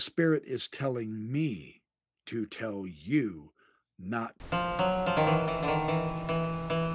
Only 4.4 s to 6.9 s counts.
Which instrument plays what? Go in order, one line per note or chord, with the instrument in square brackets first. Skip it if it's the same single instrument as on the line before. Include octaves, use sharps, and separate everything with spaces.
[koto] F3
F#3
F3
D#3
E3
E3
D3
D#3
E3
E3
E3